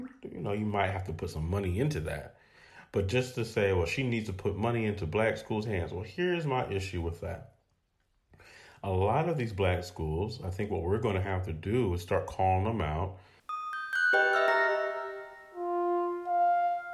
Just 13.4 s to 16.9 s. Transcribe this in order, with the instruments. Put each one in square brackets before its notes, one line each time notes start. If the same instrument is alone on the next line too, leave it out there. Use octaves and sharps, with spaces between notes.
[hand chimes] D#6
G6
F#6 G6
G4 B4 D#5 G5
D#5 E5 E6 F6
G4 A#5 A#6
[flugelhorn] F4
F5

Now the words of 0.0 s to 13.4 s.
you know, you might have to put some money into that. But just to say, well, she needs to put money into black schools' hands. Well, here's my issue with that. A lot of these black schools, I think what we're going to have to do is start calling them out